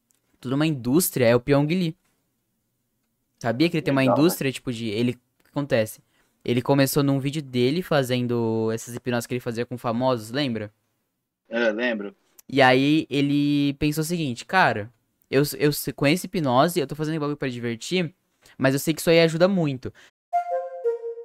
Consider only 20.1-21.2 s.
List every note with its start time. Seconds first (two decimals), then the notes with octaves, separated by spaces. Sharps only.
20.33 F5
20.51 C5
20.84 A#4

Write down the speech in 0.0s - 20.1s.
Toda uma indústria é o Pyong Lee. Sabia que ele tem uma indústria, tipo, de. Ele. O que acontece? Ele começou num vídeo dele fazendo essas hipnoses que ele fazia com famosos, lembra? É, lembro. E aí ele pensou o seguinte, cara, eu, eu conheço hipnose, eu tô fazendo bagulho pra divertir, mas eu sei que isso aí ajuda muito.